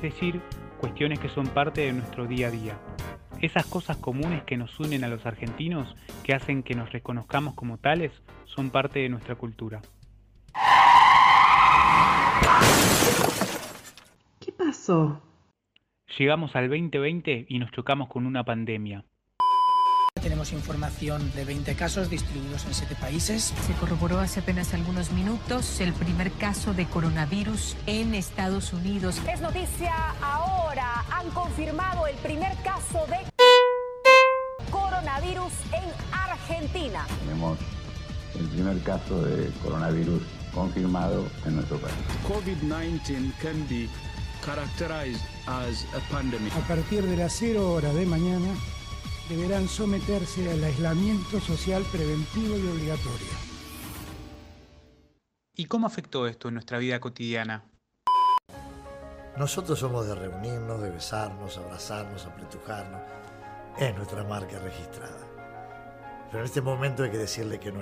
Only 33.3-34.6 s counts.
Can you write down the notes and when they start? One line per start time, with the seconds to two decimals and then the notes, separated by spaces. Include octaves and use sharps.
33.40 B4
34.05 C5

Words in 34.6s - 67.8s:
coronavirus en Argentina. Tenemos el primer caso de coronavirus confirmado en nuestro país. COVID-19 can be characterized as a pandemic. A partir de las 0 horas de mañana deberán someterse al aislamiento social preventivo y obligatorio. ¿Y cómo afectó esto en nuestra vida cotidiana? Nosotros somos de reunirnos, de besarnos, abrazarnos, apretujarnos. Es nuestra marca registrada. Pero en este momento hay que decirle que no